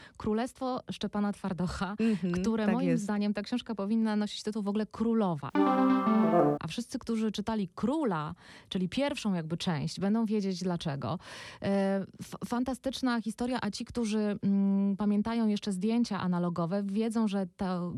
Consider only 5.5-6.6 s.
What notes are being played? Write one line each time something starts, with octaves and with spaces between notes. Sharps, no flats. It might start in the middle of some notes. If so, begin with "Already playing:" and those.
G3 D4
C4
C4
C4
A3
E3
F3
D3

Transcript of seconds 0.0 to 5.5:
Królestwo Szczepana Twardocha, Mhm, które tak moim jest. zdaniem ta książka powinna nosić tytuł w ogóle Królowa.